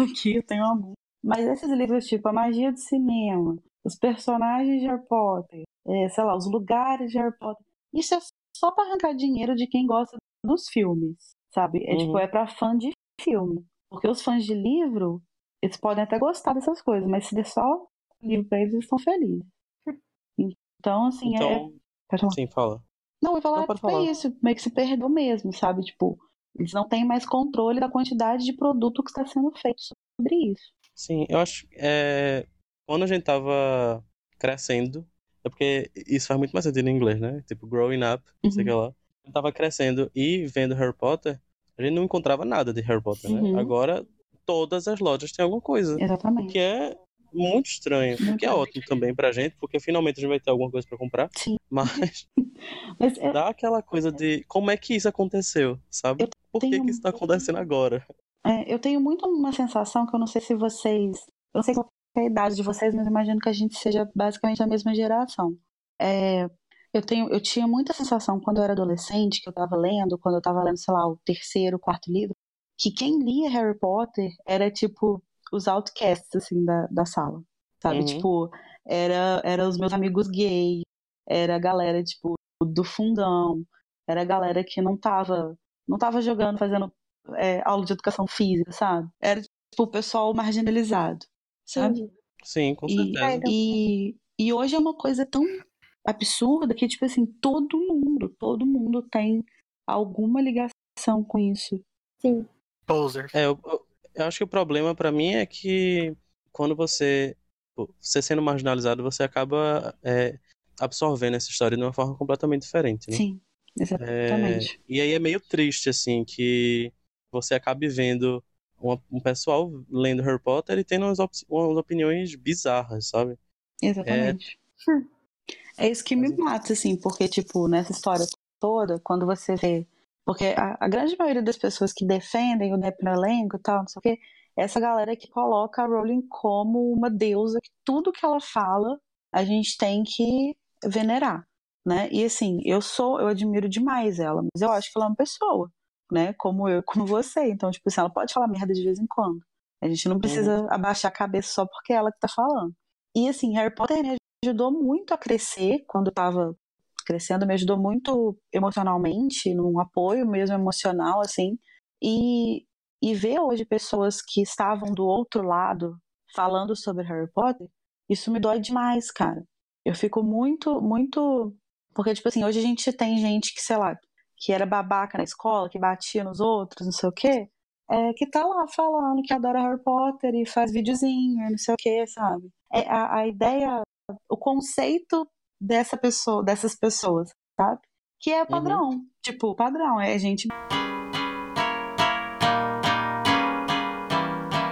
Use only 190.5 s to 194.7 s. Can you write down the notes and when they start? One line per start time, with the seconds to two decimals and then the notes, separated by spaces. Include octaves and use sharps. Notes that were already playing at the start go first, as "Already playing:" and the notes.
Already playing: A#3 E4
190.70 G3 C#4 G#4 B4
191.13 G3 C#4 G#4 B4
191.56 A#3 E4 A#4 C#5
191.98 A#3 E4 A#4 C#5
192.41 A#2 G3 A#3 D#4
192.83 A#2 G3 A#3 D#4
193.25 G3 A#3 C#4 G#4 B4
193.68 G3 A#3 C#4 G#4 B4
194.10 E3 G3 A#3 C#4 E4
194.51 E3 G3 A#3 C#4 E4